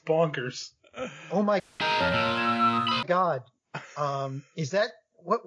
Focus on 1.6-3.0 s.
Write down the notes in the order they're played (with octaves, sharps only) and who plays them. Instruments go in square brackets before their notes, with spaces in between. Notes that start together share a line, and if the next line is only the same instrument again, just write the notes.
[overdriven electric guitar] G#4 A#4 [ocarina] D#5 [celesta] A#5 G6
[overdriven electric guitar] F2 [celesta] C#5 A5 F6
[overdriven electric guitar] A#2 [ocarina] E6
[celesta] G#6 E7
[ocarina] D#6 [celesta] E6
[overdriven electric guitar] C5 B5